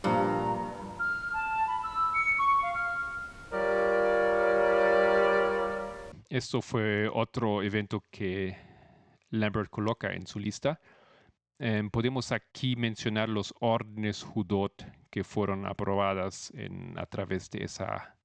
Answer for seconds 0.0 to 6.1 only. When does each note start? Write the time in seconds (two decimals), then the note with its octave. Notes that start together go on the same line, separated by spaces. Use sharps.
0.04 G2 A#2 F3 G3 A#5
1.00 F6
1.33 A5
1.67 B5
1.83 E6
2.14 C#7
2.39 C#6
2.63 F5
2.75 F6
3.51 G3 F4 A#4 C#5 D5